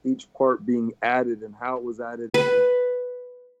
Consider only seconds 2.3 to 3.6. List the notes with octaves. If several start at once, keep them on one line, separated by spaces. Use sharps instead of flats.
B4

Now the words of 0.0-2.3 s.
each part being added and how it was added